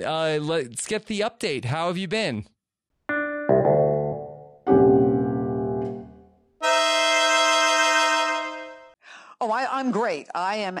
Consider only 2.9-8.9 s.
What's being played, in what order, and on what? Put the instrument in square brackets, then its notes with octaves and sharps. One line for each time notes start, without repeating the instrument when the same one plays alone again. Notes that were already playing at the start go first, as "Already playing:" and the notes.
[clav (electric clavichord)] D4
C2
D2
[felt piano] D#1 C3 C#4 G4 F#5
[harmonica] D#4 C5 E5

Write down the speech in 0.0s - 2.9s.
Uh, let's get the update. How have you been?